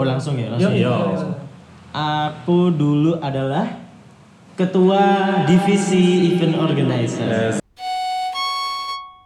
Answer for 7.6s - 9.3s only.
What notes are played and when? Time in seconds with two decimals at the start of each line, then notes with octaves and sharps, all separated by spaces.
7.80 F#5
8.34 C#6